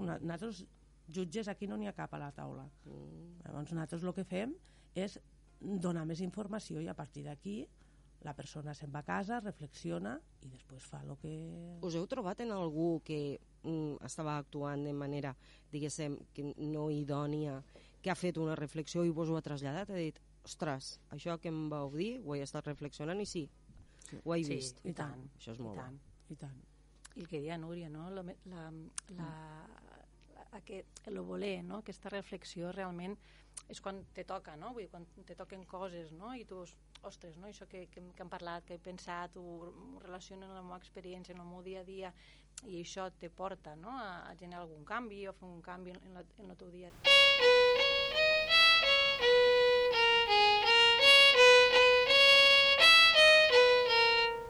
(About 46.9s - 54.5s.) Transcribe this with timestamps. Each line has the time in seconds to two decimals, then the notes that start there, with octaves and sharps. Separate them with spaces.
47.05 C#5
47.41 B4
47.77 C#5
48.13 D#5
48.49 E5
48.84 C#5
49.20 B4
49.92 A#4
50.28 G#4
50.64 A#4
51.00 C#5
51.35 B4
51.72 B4
52.08 C#5
52.79 E5
53.15 D#5
53.51 B4
53.87 A#4